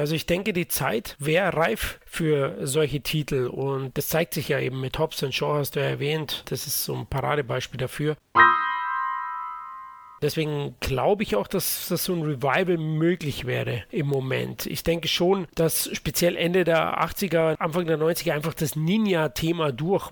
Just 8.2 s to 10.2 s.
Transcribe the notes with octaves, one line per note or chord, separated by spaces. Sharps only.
B5 C6 D#6 E6 G6 A#6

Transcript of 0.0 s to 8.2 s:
Also ich denke, die Zeit wäre reif für solche Titel und das zeigt sich ja eben mit Hobbs Shaw, hast du ja erwähnt. Das ist so ein Paradebeispiel dafür.